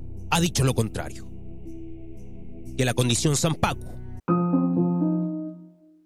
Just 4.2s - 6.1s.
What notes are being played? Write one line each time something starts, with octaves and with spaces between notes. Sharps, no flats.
F3 D#6
C4
F3
D#4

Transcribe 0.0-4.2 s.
ha dicho lo contrario, que la condición Zampacu